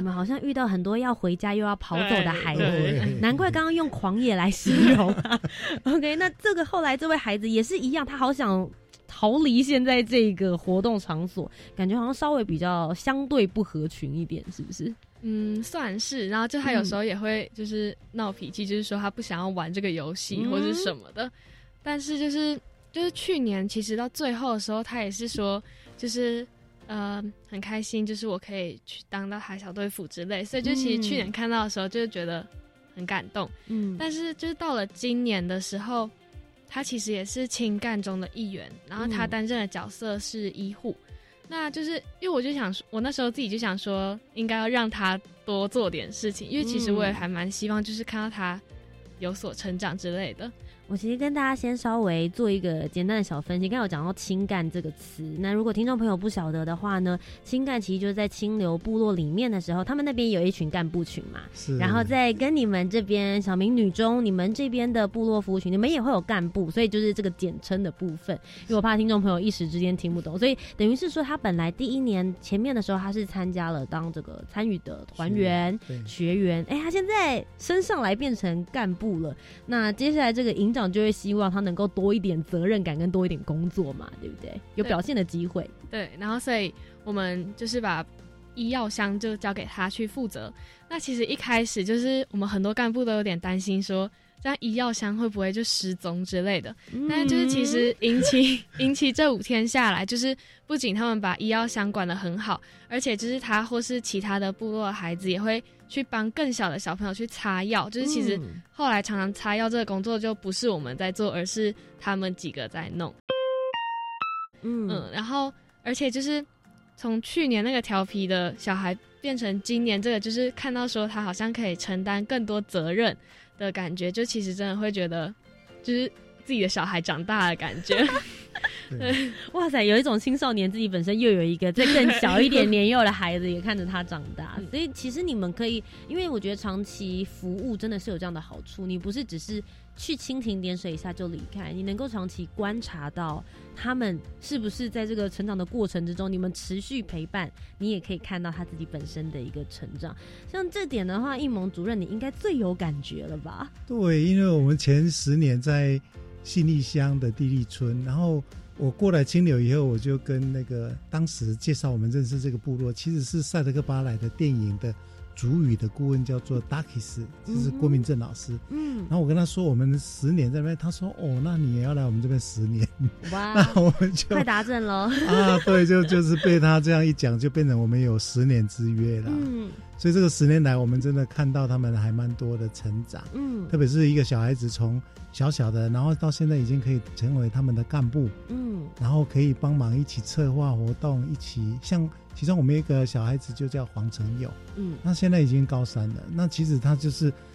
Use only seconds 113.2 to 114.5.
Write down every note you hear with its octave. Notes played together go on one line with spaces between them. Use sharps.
C5
A#5
E6